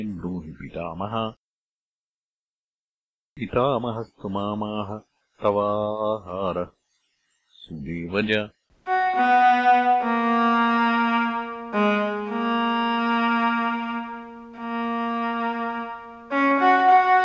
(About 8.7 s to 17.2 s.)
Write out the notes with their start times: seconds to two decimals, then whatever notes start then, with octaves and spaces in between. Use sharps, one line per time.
8.87 F#4
9.16 B3
10.02 A#3
11.74 G#3
12.31 A#3
14.59 A#3
16.31 C#4
16.60 F#4
16.89 F#4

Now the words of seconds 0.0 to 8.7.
ब्रूहि पितामह। पितामहस्तु मामाह तवाहारः। सुदेवज